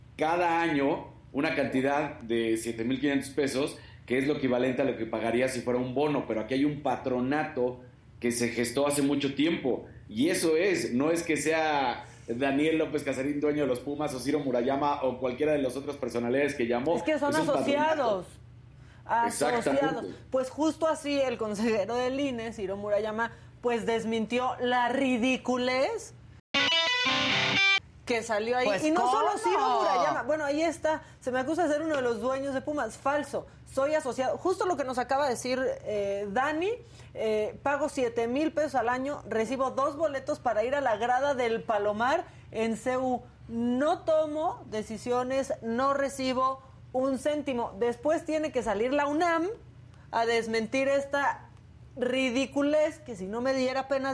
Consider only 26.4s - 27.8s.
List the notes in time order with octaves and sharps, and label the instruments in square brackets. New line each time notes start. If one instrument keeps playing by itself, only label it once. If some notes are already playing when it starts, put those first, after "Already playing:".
[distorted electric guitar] C#4 B4
E5 B5
B4
C4 D4
G2 C3
G4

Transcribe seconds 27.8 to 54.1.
que salió ahí. Pues, y no solo. Ciro Murayama, bueno, ahí está, se me acusa de ser uno de los dueños de Pumas, falso, soy asociado. Justo lo que nos acaba de decir eh, Dani, eh, pago 7 mil pesos al año, recibo dos boletos para ir a la grada del Palomar en CEU. No tomo decisiones, no recibo un céntimo. Después tiene que salir la UNAM a desmentir esta ridiculez que si no me diera pena